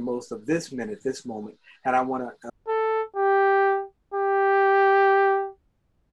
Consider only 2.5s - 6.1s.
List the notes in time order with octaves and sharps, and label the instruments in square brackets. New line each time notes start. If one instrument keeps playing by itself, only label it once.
[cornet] A4
G4
G4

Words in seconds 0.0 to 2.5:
most of this minute, this moment. And I want to